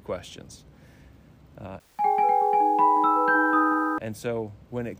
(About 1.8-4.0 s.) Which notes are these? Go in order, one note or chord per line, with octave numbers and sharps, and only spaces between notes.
G#5
G#4 G5
B4 G#5
G5
G#4
G#5
D#4
G#4 B5
D#4
E6
B4
G6
D#4
D#4 D#6
D#4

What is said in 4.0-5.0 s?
and so when it